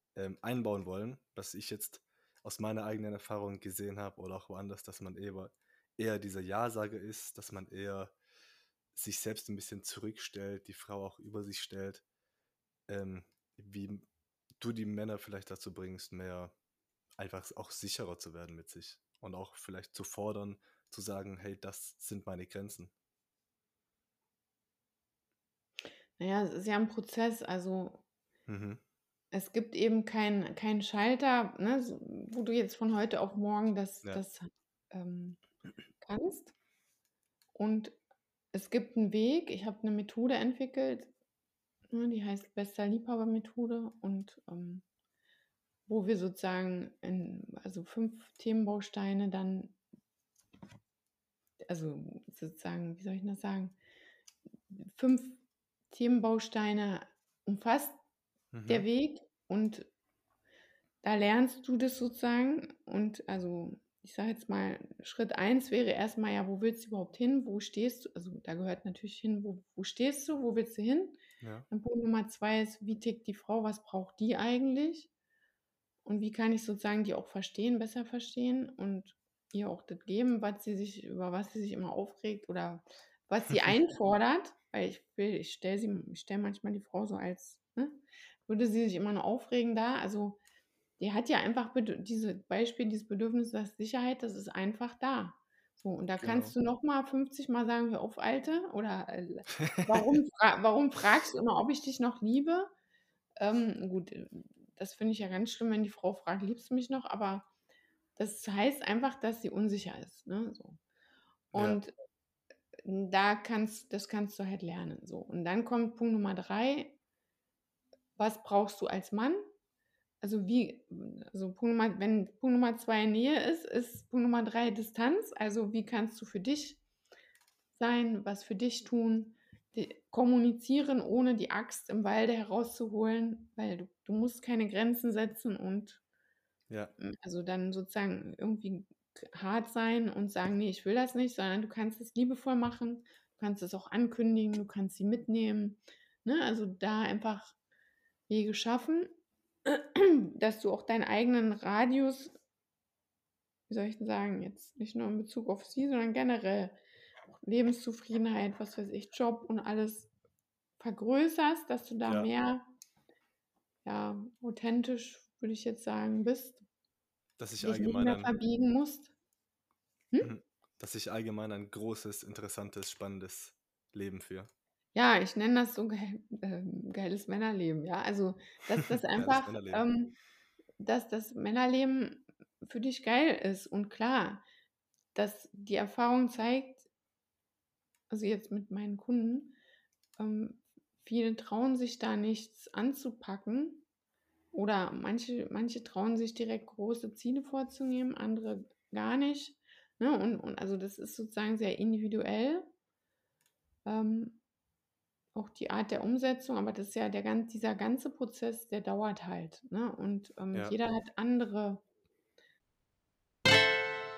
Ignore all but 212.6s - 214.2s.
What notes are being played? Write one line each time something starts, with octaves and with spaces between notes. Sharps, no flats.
A4 C5 E5 F#5